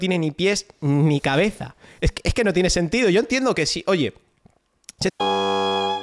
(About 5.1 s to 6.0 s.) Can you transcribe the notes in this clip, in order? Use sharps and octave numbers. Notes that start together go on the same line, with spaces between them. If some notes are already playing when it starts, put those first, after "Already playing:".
G2 G#5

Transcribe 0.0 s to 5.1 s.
tiene ni pies ni cabeza. Es que, es que no tiene sentido. Yo entiendo que sí, oye, ese